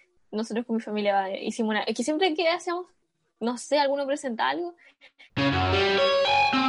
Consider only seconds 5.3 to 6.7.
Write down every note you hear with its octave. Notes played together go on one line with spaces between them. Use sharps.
C#3
F#2
G3
C#5
G5 G#5
C4